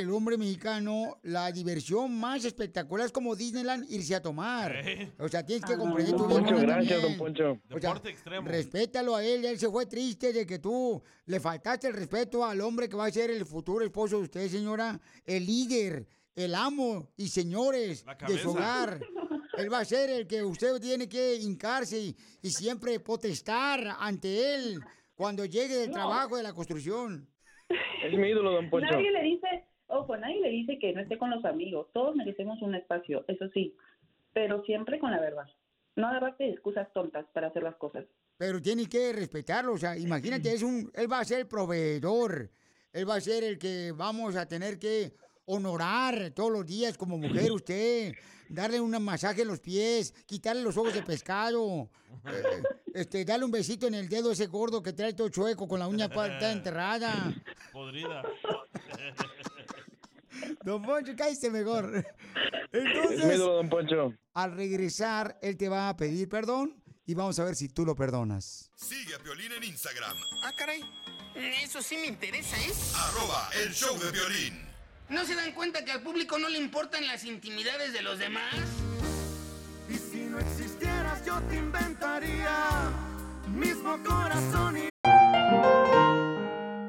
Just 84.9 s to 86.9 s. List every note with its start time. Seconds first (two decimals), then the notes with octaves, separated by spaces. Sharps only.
85.05 A#2 G5
85.34 F5
85.48 G3 A#3
85.63 C5
85.85 C5
85.92 D#3 A#4
86.36 G#3